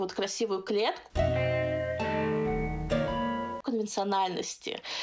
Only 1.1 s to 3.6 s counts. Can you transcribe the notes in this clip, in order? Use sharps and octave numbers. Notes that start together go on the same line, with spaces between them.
F2 B2 D#4 F#4 D#5 E5
C5 G5
D#3 G3 A3 A5
D1 E3 F#5
F2 D#3 A#3 C#5 D5
G#3 F4 B5